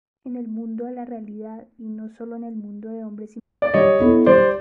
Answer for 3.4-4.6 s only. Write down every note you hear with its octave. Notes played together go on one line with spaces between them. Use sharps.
D5
G3 C#5 D#5
B3 E4 A4
G3 C5 D5